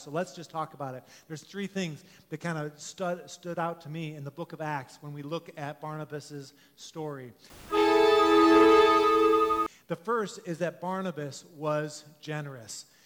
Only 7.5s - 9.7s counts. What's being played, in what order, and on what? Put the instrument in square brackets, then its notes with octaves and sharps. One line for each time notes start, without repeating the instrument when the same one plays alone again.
[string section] E4 A4 A5 [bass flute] G#4 [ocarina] D#6